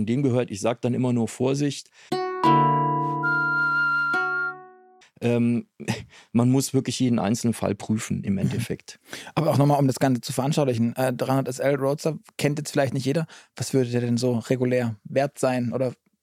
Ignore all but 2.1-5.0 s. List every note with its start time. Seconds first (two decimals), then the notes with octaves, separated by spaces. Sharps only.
2.12 F#4
2.44 D3 A#3 E4 B5
3.23 F6
4.13 F#4